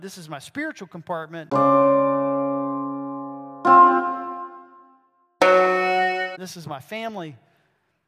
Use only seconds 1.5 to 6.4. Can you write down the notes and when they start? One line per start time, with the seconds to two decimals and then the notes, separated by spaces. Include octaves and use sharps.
1.51 C#3 C5 D5
3.65 C4 F4
5.42 F#3 F#4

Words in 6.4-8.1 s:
This is my family.